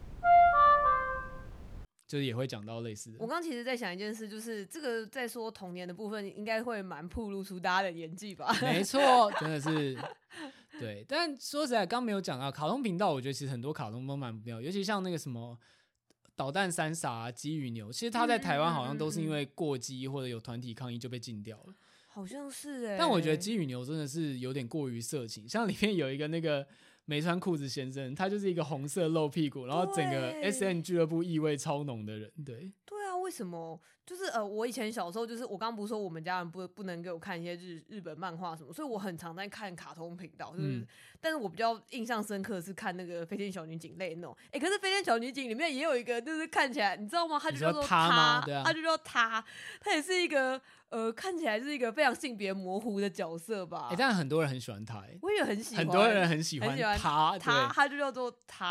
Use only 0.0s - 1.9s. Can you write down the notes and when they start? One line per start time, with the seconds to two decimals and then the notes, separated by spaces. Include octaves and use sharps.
0.24 F5
0.53 D5
0.84 C5